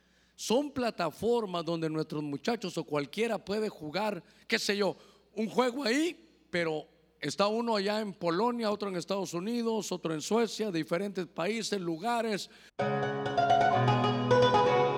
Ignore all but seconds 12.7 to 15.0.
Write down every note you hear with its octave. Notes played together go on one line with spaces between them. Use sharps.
C#3 G#3 F#5
F#5
F#5
F5
F#5
F#5
B2 G#3
G#4
G#4
B4
B4
G#4
C#3 G#3 F#4